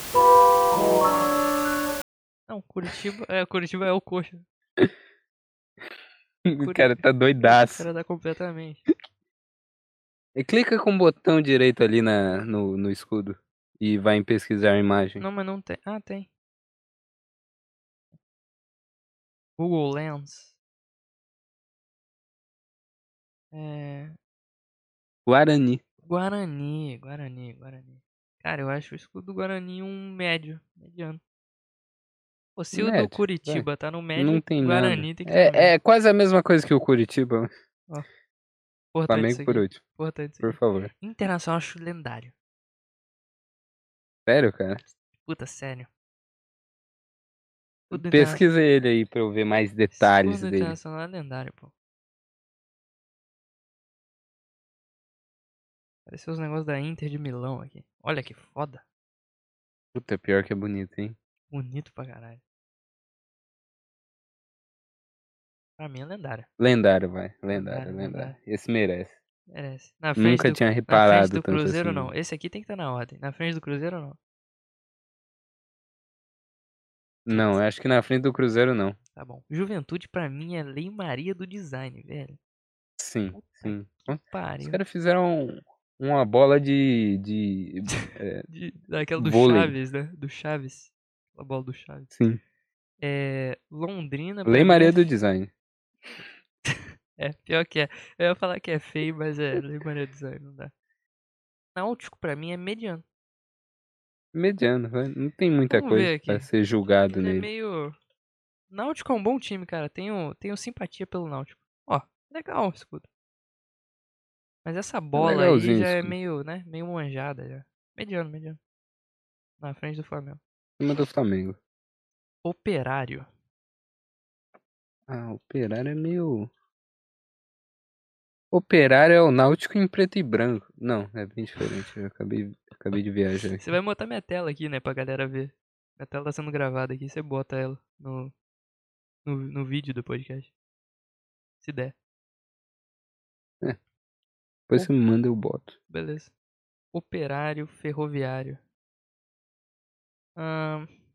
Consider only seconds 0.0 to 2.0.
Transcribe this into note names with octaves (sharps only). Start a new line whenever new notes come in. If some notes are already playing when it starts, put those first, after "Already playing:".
F4 G4 B4 B5
E3 F#3 G#3 A#5
D4 C#5 D5 C#6 E6
F#6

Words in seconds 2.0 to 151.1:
Não, o Curitiba. É, o Curitiba é o Coxa. O cara tá O doidaço. cara dá completamente. E clica com o botão direito ali na, no, no escudo e vai em pesquisar a imagem. Não, mas não tem. Ah, tem. Google Lens. É. Guarani. Guarani, Guarani, Guarani. Cara, eu acho o escudo do Guarani um médio, mediano. Pô, se o Médio, do Curitiba tá no médio, não o tem Guarani nada. tem que. É, é quase a mesma coisa que o Curitiba. Importante Flamengo por último, Importante por favor. Internacional acho lendário. Sério, cara? Puta, sério. Do Pesquisa ele aí pra eu ver mais detalhes Escudo dele. Internacional é lendário, pô. Pareceu os negócios da Inter de Milão aqui. Olha que foda. Puta, pior que é bonito, hein? Bonito pra caralho. Pra mim é lendário. Lendário, vai. Lendário, Lendário, lendário. Esse merece. Merece. Na frente Nunca do, tinha na frente reparado do Cruzeiro assim. não. Esse aqui tem que estar na ordem. Na frente do Cruzeiro não. Não, acho que na frente do Cruzeiro não. Tá bom. Juventude pra mim é lei maria do design, velho. Sim, Puta sim. Que Os pariu. caras fizeram uma bola de. de. é, De, daquela do Vôlei. Chaves, né? Do Chaves. A bola do Chaves. sim. É. Londrina. Lei mim Maria é do Design. É, pior que é. Eu ia falar que é feio, mas é Lei Maria do Design, não dá. Náutico pra mim é mediano. Mediano, não tem muita Vamos coisa pra ser julgado Ele é nele. meio. Náutico é um bom time, cara. Tenho, tenho simpatia pelo Náutico. Ó, legal escudo. Mas essa bola aí legalzinho já é meio, né? Meio manjada já. Mediano, mediano. Na frente do Flamengo. Cima do Flamengo. Operário. Ah, operário é meio. Operário é o Náutico em preto e branco. Não, é bem diferente. Eu acabei, acabei de viajar aqui. Você vai botar minha tela aqui, né? Pra galera ver. Minha tela tá sendo gravada aqui. Você bota ela no, no, no vídeo do podcast. Se der. Depois você me manda eu boto. Beleza. Operário ferroviário. Ahn,